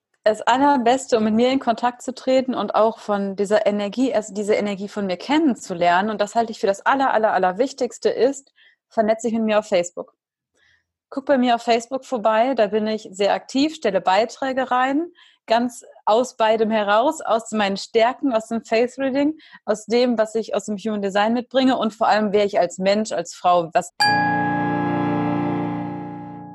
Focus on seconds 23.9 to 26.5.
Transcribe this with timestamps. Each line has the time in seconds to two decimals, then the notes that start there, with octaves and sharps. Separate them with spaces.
24.00 F2 A#2 D3 G#5 G#6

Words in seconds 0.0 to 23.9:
das Allerbeste, um mit mir in Kontakt zu treten und auch von dieser Energie, also diese Energie von mir kennenzulernen, und das halte ich für das Aller, Aller, Allerwichtigste ist, vernetze ich mit mir auf Facebook. Guck bei mir auf Facebook vorbei, da bin ich sehr aktiv, stelle Beiträge rein ganz aus beidem heraus, aus meinen Stärken, aus dem Face Reading, aus dem, was ich aus dem Human Design mitbringe und vor allem, wer ich als Mensch, als Frau, was